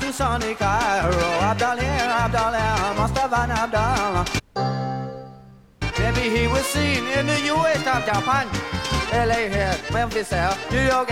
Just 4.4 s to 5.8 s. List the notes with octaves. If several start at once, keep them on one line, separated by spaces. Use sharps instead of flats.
C2 C3 G4